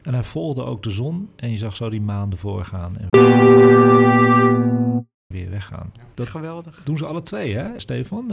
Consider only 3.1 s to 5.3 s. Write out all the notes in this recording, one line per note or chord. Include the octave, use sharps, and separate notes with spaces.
A#2 B3 G4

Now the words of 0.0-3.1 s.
En hij volgde ook de zon en je zag zo die maan ervoor gaan en